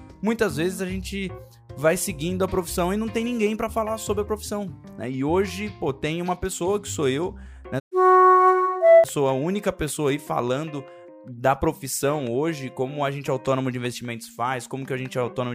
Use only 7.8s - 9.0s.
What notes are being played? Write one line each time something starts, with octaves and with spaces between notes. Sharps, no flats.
F#4
E5